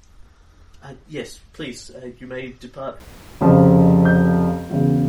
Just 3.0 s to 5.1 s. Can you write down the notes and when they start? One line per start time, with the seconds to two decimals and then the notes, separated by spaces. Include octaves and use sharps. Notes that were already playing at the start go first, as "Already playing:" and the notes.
3.41 F1 F2 C#3 F3
4.05 G6
4.70 E1 E2 C#3